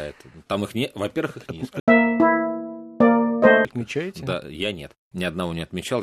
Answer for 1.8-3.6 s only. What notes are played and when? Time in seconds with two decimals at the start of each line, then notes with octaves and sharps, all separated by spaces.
1.88 A#3 E5
2.20 E4
3.00 A#3 D5
3.42 A3 C5 D#5